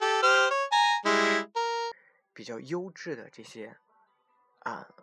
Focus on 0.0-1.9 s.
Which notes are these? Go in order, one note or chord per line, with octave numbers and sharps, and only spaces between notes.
G4 A4
G4 C5 F6
C#5
G#5 A#5
G3 G#3 E4
A#4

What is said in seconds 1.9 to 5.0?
比较优质的这些啊